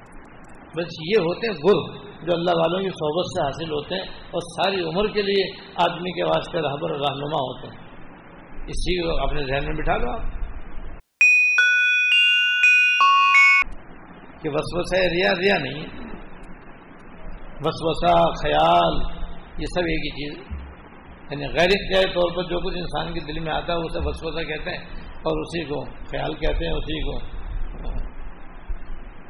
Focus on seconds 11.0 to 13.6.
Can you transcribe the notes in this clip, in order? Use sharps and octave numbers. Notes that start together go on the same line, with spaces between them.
D#7
F#6
F7
D#7
C#6
C#7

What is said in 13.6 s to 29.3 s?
کہ وسوسہ ریا ریا نہیں۔ وسوسہ، خیال، یہ سب ایک ہی چیز۔ یعنی غیر اختیاری طور پر جو کچھ انسان کے دل میں آتا ہے، اسے وسوسہ کہتے ہیں اور اسی کو خیال کہتے ہیں، اسی کو۔